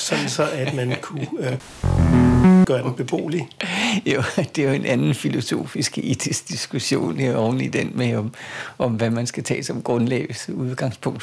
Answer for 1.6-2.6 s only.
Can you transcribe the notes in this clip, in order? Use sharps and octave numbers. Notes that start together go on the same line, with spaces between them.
F1
E2
B2
F1
F#3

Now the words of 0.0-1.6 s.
sådan så at man kunne uh,